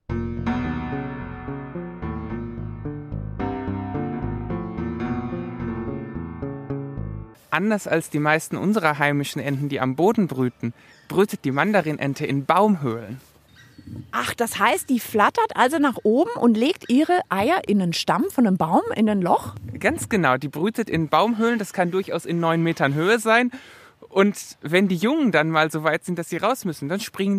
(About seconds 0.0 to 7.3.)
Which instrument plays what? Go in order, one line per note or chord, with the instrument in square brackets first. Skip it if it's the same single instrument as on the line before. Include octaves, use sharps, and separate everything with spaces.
[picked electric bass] F1 [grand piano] A#2
[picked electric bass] F1
[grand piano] B1 B2
[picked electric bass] D#2
C#3
F1
C#3
F3
[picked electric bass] D#2 [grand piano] A2
[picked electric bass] G#1 [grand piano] A#2
[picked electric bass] G#1
D3
G#1
[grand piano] C2 C3 [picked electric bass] G2
[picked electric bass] G2
[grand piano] A#2 [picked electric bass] D3
[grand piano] B2
[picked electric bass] G#1 [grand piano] A#2
[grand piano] A2 [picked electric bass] F3
[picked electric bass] E2 [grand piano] A#2
[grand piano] B2
[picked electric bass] F1 [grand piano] A#2
[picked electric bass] F3
[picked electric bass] F1 [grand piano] A#2
[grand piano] A2
A#2
[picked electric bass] C#3
E2
C#3
C#3
G#1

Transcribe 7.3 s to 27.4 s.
anders als die meisten unserer heimischen Enten, die am Boden brüten, brütet die Mandarinente in Baumhöhlen. Ach, das heißt, die flattert also nach oben und legt ihre Eier in einen Stamm von einem Baum, in ein Loch? Ganz genau, die brütet in Baumhöhlen, das kann durchaus in neun Metern Höhe sein. Und wenn die Jungen dann mal so weit sind, dass sie raus müssen, dann springen